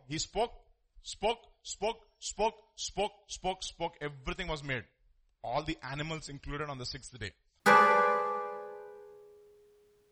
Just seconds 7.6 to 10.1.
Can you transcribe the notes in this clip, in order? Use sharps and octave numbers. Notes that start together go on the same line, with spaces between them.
G#4 B4 C5 D5 A5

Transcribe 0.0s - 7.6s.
He spoke, spoke, spoke, spoke, spoke, spoke, spoke. Everything was made. All the animals included on the sixth day.